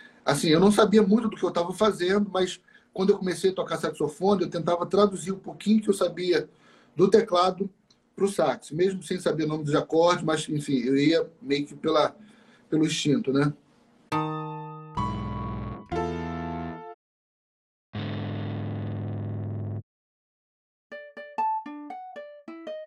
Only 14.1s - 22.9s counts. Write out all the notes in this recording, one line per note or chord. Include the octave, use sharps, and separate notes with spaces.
D#3 A5 D#6
B1 G#2 B5 C#6
E2 F4 A4
G#2 D3
D5
D5
A5
D4
F#5
D5
E4
D#5